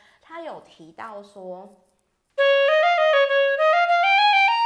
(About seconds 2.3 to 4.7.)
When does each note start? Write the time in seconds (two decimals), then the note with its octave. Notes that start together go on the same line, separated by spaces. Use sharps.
2.38 C#5
2.68 D#5
2.83 F5
2.98 D#5
3.13 C#5
3.28 C#5
3.58 D#5
3.73 F5
3.88 F5
4.03 G5
4.18 G#5
4.33 G5
4.48 A#5